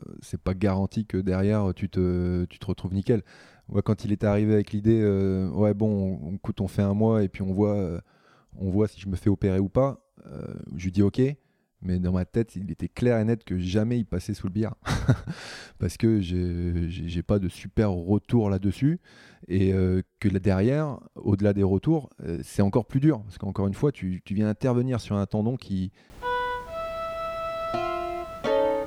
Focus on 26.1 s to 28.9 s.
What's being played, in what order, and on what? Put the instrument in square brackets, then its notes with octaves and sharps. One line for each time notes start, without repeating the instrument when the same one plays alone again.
[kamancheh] B4
E5 E6
[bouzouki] F4
C#4 D#4 A4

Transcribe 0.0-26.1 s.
c'est pas garanti que derrière tu te, tu te retrouves nickel. Ouais, quand il est arrivé avec l'idée, euh, ouais, bon, on, écoute, on fait un mois et puis on voit, euh, on voit si je me fais opérer ou pas, je lui dis ok, mais dans ma tête, il était clair et net que jamais il passait sous le billard. Parce que j'ai pas de super retour là-dessus. Et que là derrière, au-delà des retours, c'est encore plus dur. Parce qu'encore une fois, tu, tu, viens intervenir sur un tendon qui,